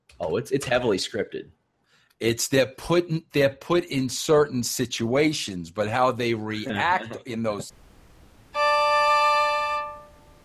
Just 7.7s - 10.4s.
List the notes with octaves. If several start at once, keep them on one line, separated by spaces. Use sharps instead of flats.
D5 A5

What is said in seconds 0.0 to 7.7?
Oh, it's it's heavily scripted. It's they're put in, they're put in certain situations, but how they react in those